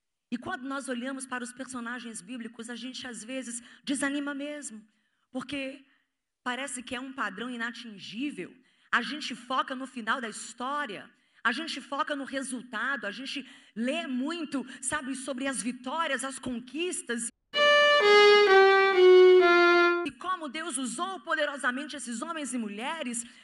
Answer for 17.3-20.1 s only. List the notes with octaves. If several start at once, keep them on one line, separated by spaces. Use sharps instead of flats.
D5
G#4
G4
F#4
F4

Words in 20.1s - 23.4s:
e como Deus usou poderosamente esses homens e mulheres,